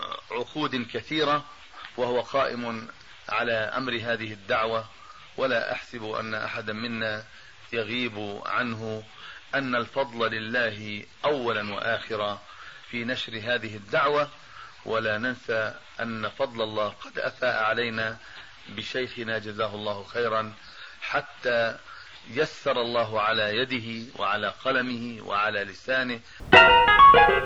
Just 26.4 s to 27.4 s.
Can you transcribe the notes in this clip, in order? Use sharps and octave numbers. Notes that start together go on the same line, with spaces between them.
F#4 B4 E5 A#5 F6
B4 A#5
G#4
C#6
A#4 B4 F5 G#5
G4 G#4 A#4 C5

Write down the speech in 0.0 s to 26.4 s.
عقود كثيرة وهو قائم على أمر هذه الدعوة ولا أحسب أن أحدا منا يغيب عنه أن الفضل لله أولا وآخرا في نشر هذه الدعوة ولا ننسى أن فضل الله قد أفاء علينا بشيخنا جزاه الله خيرا حتى يسر الله على يده وعلى قلمه وعلى لسانه